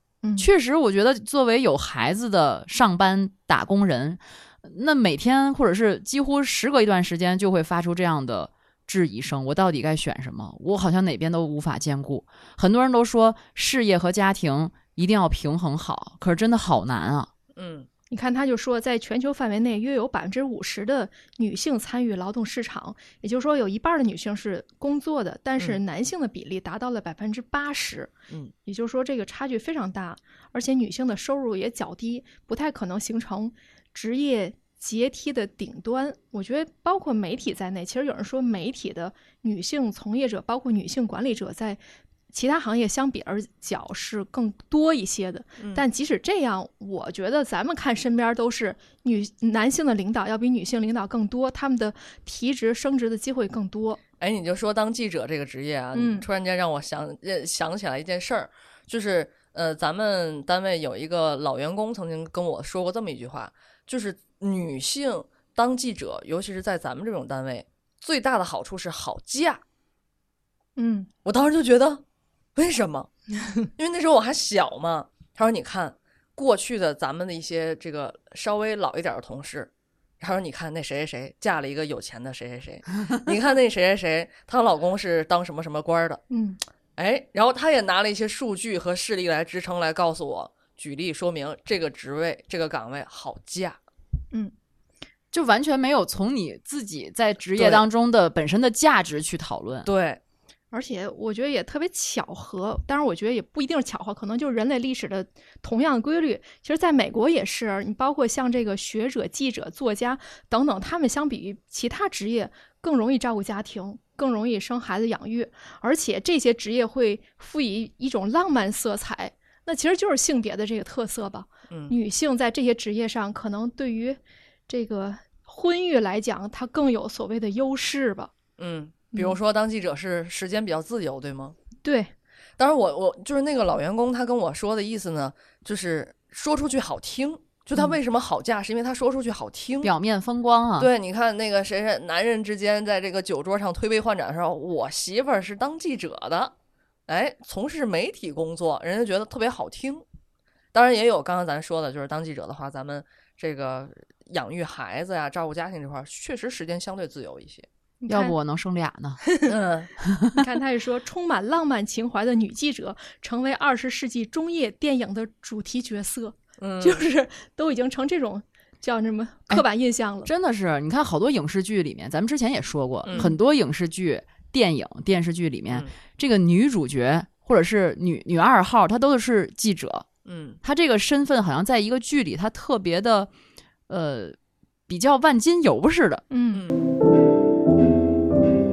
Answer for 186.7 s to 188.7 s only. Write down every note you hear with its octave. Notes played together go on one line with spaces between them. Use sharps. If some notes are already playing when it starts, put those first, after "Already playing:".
Already playing: C3 E3 C4 C5
C3 E3 G3 D4 A4
E2 E3 C4 E5
G2 E3 G3 C4 D5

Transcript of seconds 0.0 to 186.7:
嗯确实，我觉得作为有孩子的上班打工人，那每天或者是几乎时隔一段时间就会发出这样的质疑声：我到底该选什么？我好像哪边都无法兼顾。很多人都说事业和家庭一定要平衡好，可是真的好难啊。嗯，你看，他就说，在全球范围内，约有百分之五十的女性参与劳动市场，也就是说，有一半的女性是工作的，但是嗯男性的比例达到了百分之八十。嗯，也就是说，这个差距非常大，而且女性的收入也较低，不太可能形成职业阶梯的顶端。我觉得，包括媒体在内，其实有人说，媒体的女性从业者，包括女性管理者，在其他行业相比而较是更多一些的。嗯但即使这样，我觉得咱们看身边都是女男性的领导要比女性领导更多，他们的提职升职的机会更多。哎，你就说当记者这个职业啊，嗯突然间让我想呃想起来一件事儿，就是呃，咱们单位有一个老员工曾经跟我说过这么一句话，就是女性当记者，尤其是在咱们这种单位，最大的好处是好嫁。嗯我当时就觉得，为什么？因为那时候我还小嘛。他说：“你看过去的咱们的一些这个稍微老一点的同事，他说你看那谁谁谁嫁了一个有钱的谁谁谁，你看那谁谁谁她老公是当什么什么官儿的，嗯哎，然后他也拿了一些数据和事例来支撑，来告诉我，举例说明这个职位这个岗位好嫁。嗯，就完全没有从你自己在职业当中的本身的价值去讨论。对，而且我觉得也特别巧合，当然我觉得也不一定是巧合，可能就是人类历史的同样的规律。其实，在美国也是，你包括像这个学者、记者、作家等等，他们相比于其他职业更容易照顾家庭，更容易生孩子养育，而且这些职业会赋予一种浪漫色彩。那其实就是性别的这个特色吧。嗯女性在这些职业上，可能对于这个婚育来讲，她更有所谓的优势吧。嗯，比如说当记者是时间比较自由，对吗？对，当然我，我就是那个老员工，他跟我说的意思呢，就是说出去好听。就他为什么好嫁，是因为他说出去好听。表面风光啊，，对，你看那个谁谁，男人之间在这个酒桌上推杯换盏的时候，我媳妇儿是当记者的，哎，从事媒体工作，人家觉得特别好听。当然也有刚刚咱说的，就是当记者的话，咱们这个养育孩子呀、照顾家庭这块儿，确实时间相对自由一些。要不我能生俩呢。嗯，你看，他是说充满浪漫情怀的女记者成为二十世纪中叶电影的主题角色，嗯就是都已经成这种叫什么刻板印象了。真的是，你看好多影视剧里面，咱们之前也说过，嗯很多影视剧、电影、电视剧里面，嗯。这个女主角或者是女女二号，她都是记者，嗯。她这个身份好像在一个剧里，她特别的，呃，比较万金油似的，嗯。